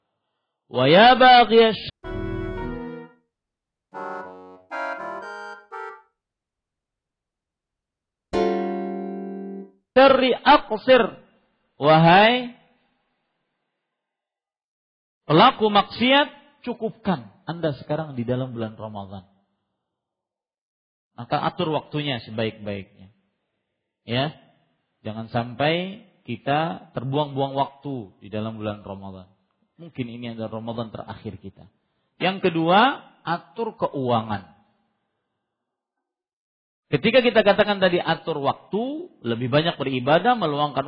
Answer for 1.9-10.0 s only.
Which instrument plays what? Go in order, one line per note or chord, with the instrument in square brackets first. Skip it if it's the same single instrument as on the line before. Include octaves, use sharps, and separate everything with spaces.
[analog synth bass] D1 [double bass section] A#1 G2 [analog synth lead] E4 [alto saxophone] F#4
[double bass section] E3 B3 [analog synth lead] A#4
[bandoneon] D#3 F#3 G3 D4
F#2
C#4 D#4 E4 F5 G5 G#5
D#2 G3 E4 F4
G#3 A#4 G6
G4 A4 A#4
[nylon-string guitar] G3 C#4 D#4 F4 F#4 A4